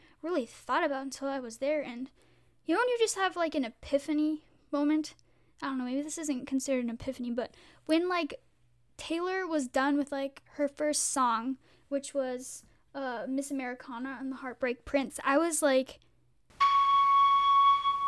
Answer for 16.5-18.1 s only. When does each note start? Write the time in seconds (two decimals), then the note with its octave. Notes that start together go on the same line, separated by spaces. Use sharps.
16.60 C#6